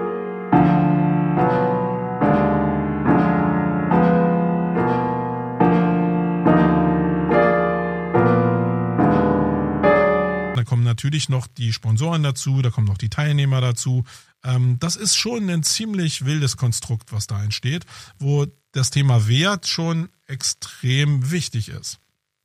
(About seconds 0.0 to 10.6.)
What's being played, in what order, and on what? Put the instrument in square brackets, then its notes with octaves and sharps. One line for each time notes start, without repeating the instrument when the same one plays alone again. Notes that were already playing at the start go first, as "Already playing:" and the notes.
Already playing: [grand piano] F#3 A#3 F4 G#4
D2 D3 F3
B2 F#3 B3 F4
D#2 D3 G#3 D4
F#2 D3 F3 G#3
F3 G#3 B3
B2 A#3 F4
D2 D3 F3 A#3
D#2 D3 F3 A#3 D#4
F3 A#3 F4 G#4 D5
A#2 F3 B3 F4 A#4
D#2 D3 G#3 B3
F#3 D4 G#4 D5